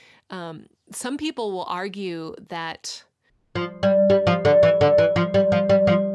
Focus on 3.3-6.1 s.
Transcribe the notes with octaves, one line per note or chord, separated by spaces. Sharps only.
F3
G3
G3
F3
D3
E3
D3
E3
F3
G3
F3
G3
F3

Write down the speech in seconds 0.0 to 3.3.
um, some people will argue that